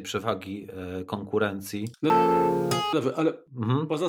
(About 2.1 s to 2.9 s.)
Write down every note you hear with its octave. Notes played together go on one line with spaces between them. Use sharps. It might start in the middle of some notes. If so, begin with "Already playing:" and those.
Already playing: C#3 F3 A#3 A4
G#4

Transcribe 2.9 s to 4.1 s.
dobrze, ale mhm. poza